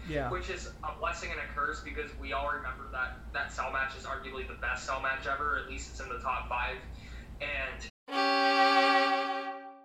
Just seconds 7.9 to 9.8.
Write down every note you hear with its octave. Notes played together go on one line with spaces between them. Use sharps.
C#4 G4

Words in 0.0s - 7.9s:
Yeah. Which is a blessing and a curse because we all remember that that cell match is arguably the best cell match ever. At least it's in the top five. And